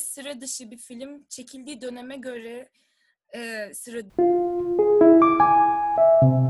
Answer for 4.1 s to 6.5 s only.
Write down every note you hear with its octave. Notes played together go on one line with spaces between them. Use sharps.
F4
G#4
E4
D6
G#5
E5
C3